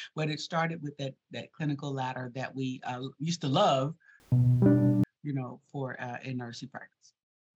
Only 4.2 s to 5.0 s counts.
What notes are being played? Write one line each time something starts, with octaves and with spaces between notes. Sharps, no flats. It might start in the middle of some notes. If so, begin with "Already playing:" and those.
B2
G3 D4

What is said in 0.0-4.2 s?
But it started with that that clinical ladder that we uh, used to love,